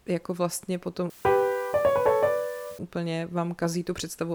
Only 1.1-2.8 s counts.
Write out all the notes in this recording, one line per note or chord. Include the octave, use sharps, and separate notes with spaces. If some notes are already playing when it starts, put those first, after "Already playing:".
G4 B4
D5
C#5
B4
A4 C#5
B4 D5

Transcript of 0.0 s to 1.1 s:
jako vlastně potom